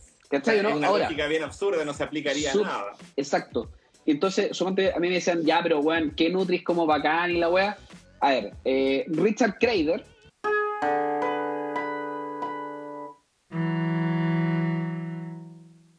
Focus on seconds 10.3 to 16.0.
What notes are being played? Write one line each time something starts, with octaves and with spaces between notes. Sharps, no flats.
G#4
D3
B4
B5
B5
E3 F#3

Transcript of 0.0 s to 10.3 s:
¿Cachai, no? Es una Ahora, lógica bien absurda, no se aplicaría Sub- a nada. Exacto. Entonces, solamente a mí me decían, ya, pero weón, ¿qué Nutris como bacán y la weá? A ver, eh, Richard Krader